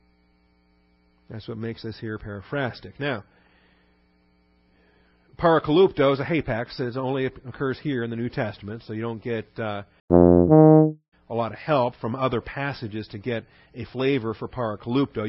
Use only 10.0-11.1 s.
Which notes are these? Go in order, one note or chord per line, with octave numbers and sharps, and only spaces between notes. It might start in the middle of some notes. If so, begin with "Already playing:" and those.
F2
D#3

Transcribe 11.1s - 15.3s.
a lot of help from other passages to get a flavor for parakalupto.